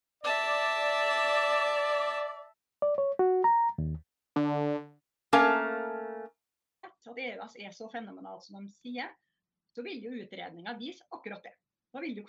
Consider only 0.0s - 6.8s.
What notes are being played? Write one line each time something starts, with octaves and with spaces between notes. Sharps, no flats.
D5 E5 A5
D5
C#5
F#4
A#5
D#2
D3
A3 A#3 C#4 A#4 F5 A5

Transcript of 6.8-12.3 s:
rett, at EØS er så fenomenalt som de sier, så vil jo utredninga vise akkurat det. Da vil jo